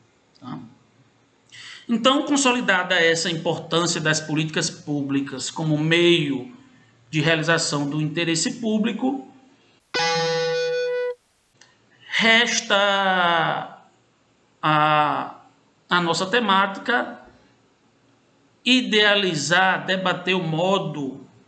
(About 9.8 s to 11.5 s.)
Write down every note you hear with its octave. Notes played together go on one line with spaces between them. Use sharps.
B4 G#5